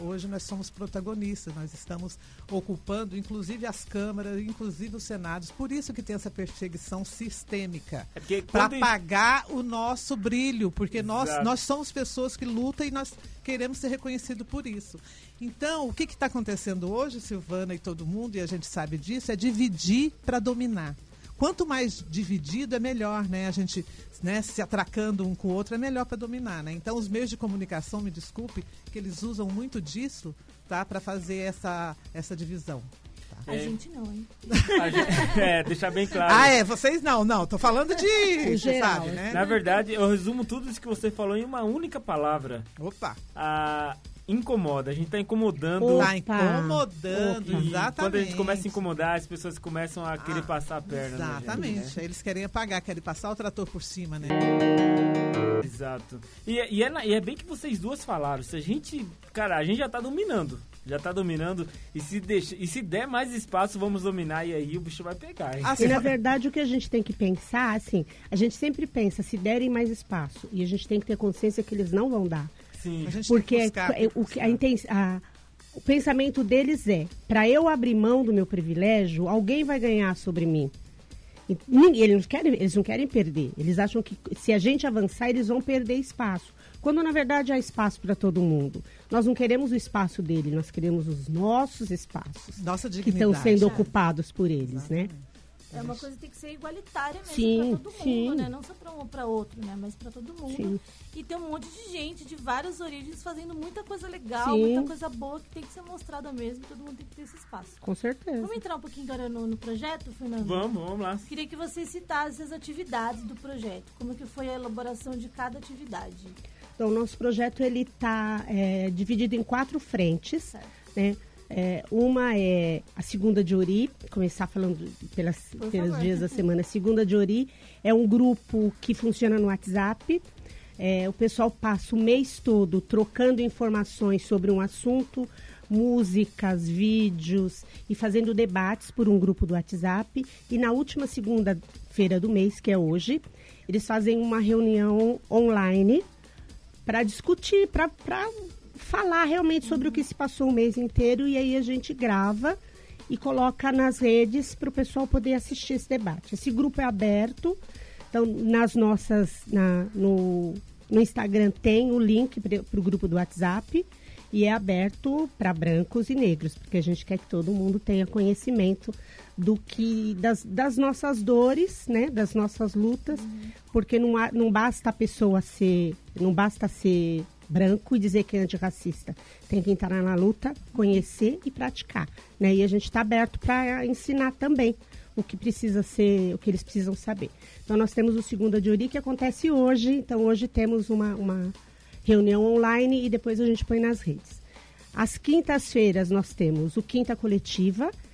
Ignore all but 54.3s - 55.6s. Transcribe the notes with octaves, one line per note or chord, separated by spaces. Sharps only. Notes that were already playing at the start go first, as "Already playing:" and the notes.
Already playing: D#3 F#3
A#3
D#3
F#3
D#3
A#3
A2